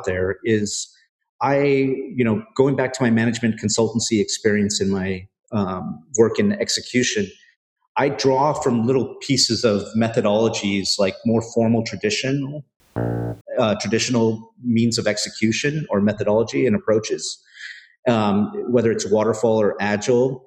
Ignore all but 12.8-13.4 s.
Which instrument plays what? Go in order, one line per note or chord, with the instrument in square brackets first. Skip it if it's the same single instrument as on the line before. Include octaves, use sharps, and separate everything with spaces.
[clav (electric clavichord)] A#1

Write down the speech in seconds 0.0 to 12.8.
there is I, you know, going back to my management consultancy experience in my um, work in execution, I draw from little pieces of methodologies like more formal traditional